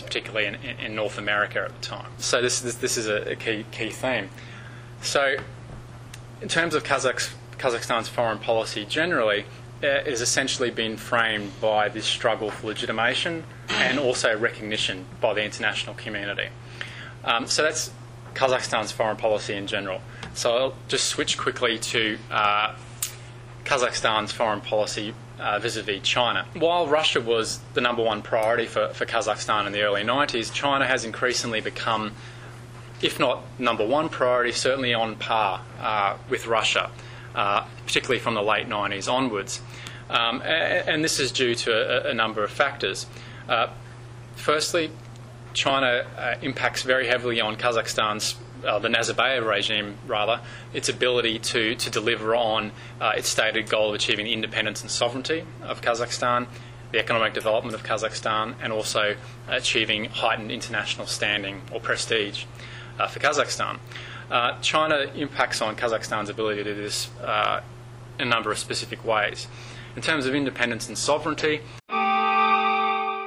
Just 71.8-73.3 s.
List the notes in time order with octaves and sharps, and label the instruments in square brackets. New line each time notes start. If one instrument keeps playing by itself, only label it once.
[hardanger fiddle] A3 G4 [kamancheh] D6 D#6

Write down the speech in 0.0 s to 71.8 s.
particularly in, in North America at the time. So this this, this is a, a, key key theme. So, in terms of Kazakh's, Kazakhstan's foreign policy generally, has essentially been framed by this struggle for legitimation and also recognition by the international community. Um, so that's Kazakhstan's foreign policy in general. So I'll just switch quickly to uh, Kazakhstan's foreign policy vis a vis China. While Russia was the number one priority for, for Kazakhstan in the early 90s, China has increasingly become, if not number one priority, certainly on par uh, with Russia, uh, particularly from the late 90s onwards. Um, and, and, this is due to a, a number of factors. Uh, firstly, China uh, impacts very heavily on Kazakhstan's uh, the Nazarbayev regime, rather, its ability to, to deliver on uh, its stated goal of achieving independence and sovereignty of Kazakhstan, the economic development of Kazakhstan, and also achieving heightened international standing or prestige uh, for Kazakhstan. Uh, China impacts on Kazakhstan's ability to do this a number of specific ways. In terms of independence and sovereignty,